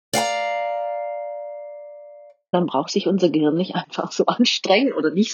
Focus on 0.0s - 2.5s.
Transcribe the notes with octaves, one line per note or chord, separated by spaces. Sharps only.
D5 F5 F#5 A#5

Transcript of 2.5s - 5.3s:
dann braucht sich unser Gehirn nicht einfach so anstrengen oder nicht